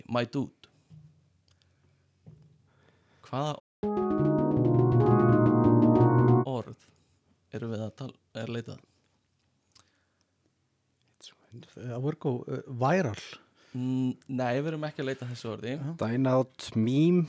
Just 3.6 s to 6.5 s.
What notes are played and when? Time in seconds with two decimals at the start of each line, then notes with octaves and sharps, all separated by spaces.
3.83 G#3 G#4
3.97 F#4
4.02 G#3
4.10 D#4
4.18 D3 F4
4.25 D#4
4.38 B3 D4
4.51 D#4
4.57 B2
4.65 F4
4.74 B2 F#4
4.92 A#2 F4
5.00 G#4
5.06 G#3 F#4
5.20 F4
5.29 A#2 D#4
5.46 A#3 D#4
5.64 A#2 D4
5.82 A#3 D#4
5.95 F#4
6.00 B2 F4
6.18 B2
6.28 F#4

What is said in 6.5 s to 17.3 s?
orð eru við að tala, er leitað? uh, Virgo, uh, Viral Mm, nei, við erum ekki að leita þessu orði. Dynout meme.